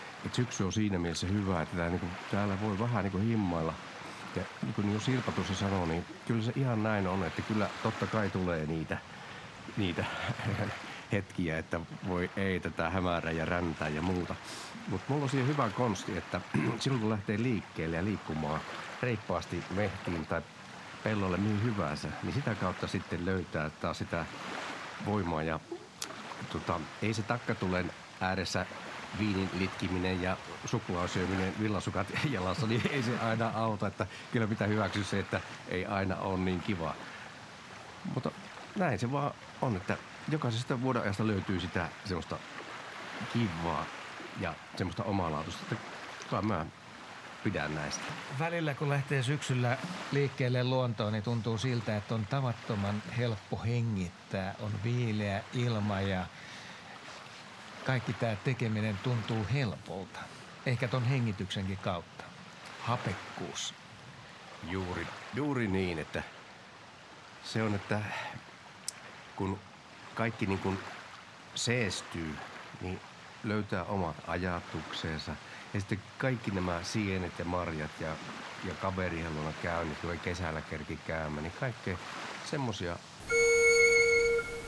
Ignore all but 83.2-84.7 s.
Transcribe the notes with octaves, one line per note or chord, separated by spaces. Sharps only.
A#4 C#7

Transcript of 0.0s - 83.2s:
Et syksy on siinä mielessä hyvä, että tää, niin täällä voi vähän niin kuin himmailla– ja niin kuin jo Sirpa tuossa sanoi, niin kyllä se ihan näin on, että kyllä totta kai tulee niitä, niitä hetkiä, että voi ei tätä hämärää ja räntää ja muuta. Mutta mulla on siihen hyvä konsti, että silloin kun lähtee liikkeelle ja liikkumaan reippaasti mehtiin tai pellolle mihin hyvänsä, niin sitä kautta sitten löytää taas sitä voimaa ja tota, ei se takkatulen ääressä viinin litkiminen ja suklaasyöminen villasukat jalassa, niin ei se aina auta. Että kyllä pitää hyväksyä se, että ei aina ole niin kiva. Mutta näin se vaan on, että jokaisesta vuoden ajasta löytyy sitä semmoista kivaa ja semmoista omalaatuista, että kai mä pidän näistä. Välillä kun lähtee syksyllä liikkeelle luontoon, niin tuntuu siltä, että on tavattoman helppo hengittää. On viileä ilma ja kaikki tämä tekeminen tuntuu helpolta. Ehkä ton hengityksenkin kautta. Hapekkuus. Juuri, juuri niin, että se on, että kun kaikki niin kuin seestyy, niin löytää omat ajatuksensa. Ja sitten kaikki nämä sienet ja marjat ja, ja kaveriheluna käynnit, kun kesällä kerki käymään, niin kaikkea semmoisia